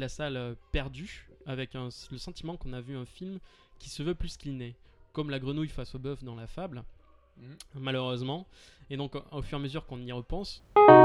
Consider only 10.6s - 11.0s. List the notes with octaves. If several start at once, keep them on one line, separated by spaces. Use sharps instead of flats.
G#4
C3 D#4 F#4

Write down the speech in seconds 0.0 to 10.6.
la salle euh, perdu avec un- le sentiment qu'on a vu un film qui se veut plus qu'il n'est. Comme la grenouille face au bœuf dans la fable. Mhm. malheureusement. Et donc, au- fur et à mesure qu'on y repense,